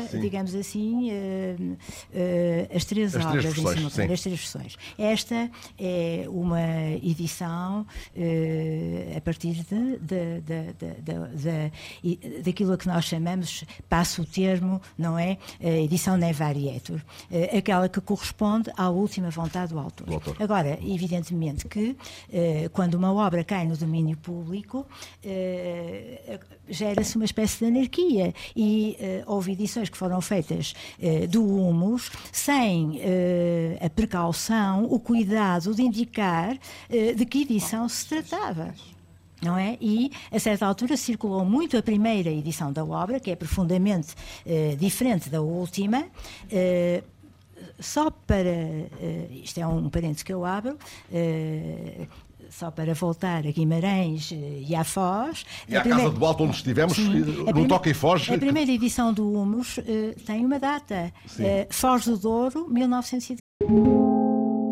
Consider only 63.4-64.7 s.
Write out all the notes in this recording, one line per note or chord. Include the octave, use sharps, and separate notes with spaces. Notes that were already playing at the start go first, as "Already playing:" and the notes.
G#4
A3
G#4
C4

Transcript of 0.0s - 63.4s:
digamos assim, eh, eh, as três As três obras versões, em simultâneo, sim. as três versões. Esta é uma edição a partir de, de- de- de- daquilo a que nós chamamos, passo o termo, não é? A edição Nevarietur, aquela que corresponde à última vontade do autor. Autor. Agora, evidentemente que eh, quando uma obra cai no domínio público, eh, gera-se uma espécie de anarquia e eh, houve edições que foram feitas do Humus sem a precaução, o cuidado de indicar de que edição se tratava. Não é? E, a certa altura, circulou muito a primeira edição da obra, que é profundamente diferente da última, só para. eh, isto é um parênteses que eu abro. Só para voltar a Guimarães eh, e à Foz. E à a primeira- Casa do Alto onde estivemos, Sim. no prime- Toca e Foge. A primeira edição do Humus eh, tem uma data. Eh, Foz do Douro, 1916.